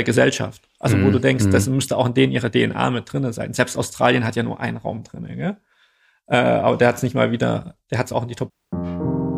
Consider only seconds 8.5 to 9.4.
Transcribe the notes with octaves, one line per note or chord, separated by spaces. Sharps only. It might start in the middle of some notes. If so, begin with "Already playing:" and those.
F2
C3 D#3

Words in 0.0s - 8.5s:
Gesellschaft. Also mm, wo du mhm, denkst, mm. das müsste auch in denen ihrer DNA mit drinne sein. Selbst Australien hat ja nur einen Raum drinne, gell? Äh, aber der hat es nicht mal wieder, der hat es auch in die Top